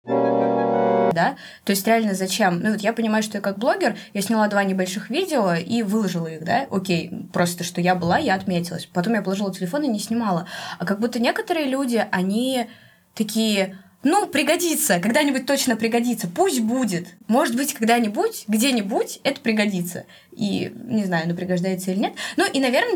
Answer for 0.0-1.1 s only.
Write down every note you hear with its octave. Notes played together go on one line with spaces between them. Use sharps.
B2 G3 A#3 C#4 A5
G#5
G5
G#5
F#5